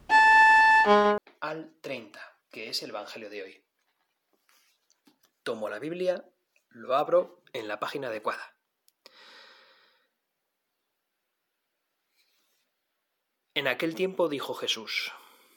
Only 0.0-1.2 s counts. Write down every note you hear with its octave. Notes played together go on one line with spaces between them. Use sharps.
A5
G#3